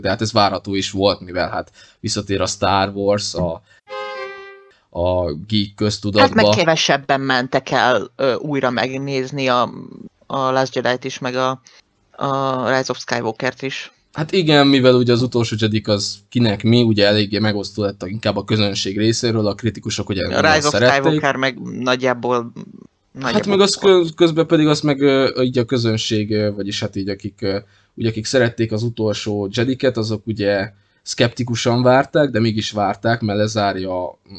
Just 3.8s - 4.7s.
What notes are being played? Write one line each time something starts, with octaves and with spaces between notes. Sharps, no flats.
G#4 C5
G4